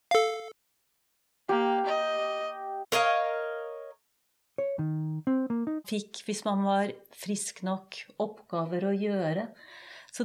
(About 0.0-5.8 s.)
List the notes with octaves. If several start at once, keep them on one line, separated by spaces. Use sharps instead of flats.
A4 F5
A#3 G4
D#5
A#4 C#5 D#5 F5
C#5
D#3
C4
A#3
D#4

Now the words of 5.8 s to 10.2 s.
fikk, hvis man var frisk nok, oppgaver å gjøre. Så